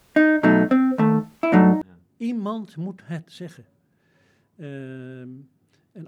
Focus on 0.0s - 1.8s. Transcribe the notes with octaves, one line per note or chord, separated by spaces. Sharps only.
D#4
B2 F#3 A3 D#4
C4
D#2 D#3 A3
E4
G2 F#3 A3 D#4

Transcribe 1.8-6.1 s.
Ja. Iemand moet het zeggen. Uh, en